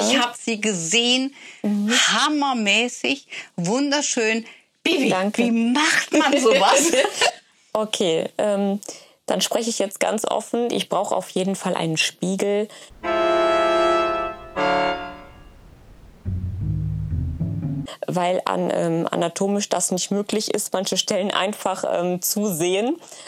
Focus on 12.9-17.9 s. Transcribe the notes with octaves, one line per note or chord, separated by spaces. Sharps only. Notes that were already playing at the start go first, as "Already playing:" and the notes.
F3 G#3 E4 F4 G4 E5
D3 F#3 E4 C#5 D5 F5
E1 A1 F#2
C2 G#2 D#3
E1 E2 C3
G#2 D3 E3 C#4
D3 A#3 C4 C#4